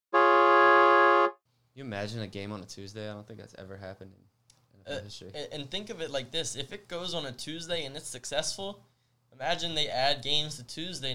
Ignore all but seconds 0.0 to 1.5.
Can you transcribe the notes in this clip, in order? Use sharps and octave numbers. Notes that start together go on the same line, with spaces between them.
F4 G#4 C#5